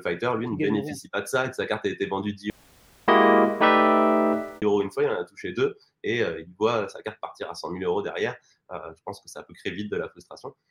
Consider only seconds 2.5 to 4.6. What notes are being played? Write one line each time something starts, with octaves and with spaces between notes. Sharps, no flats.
G#3 A#3 E4 F#4 G4 D#5
A3 D#4 G4 B4 D5 E5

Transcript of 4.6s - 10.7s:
euros une fois, il en a touché deux et il voit sa carte partir à 100 000 euros derrière. Je pense que ça peut créer vite de la frustration.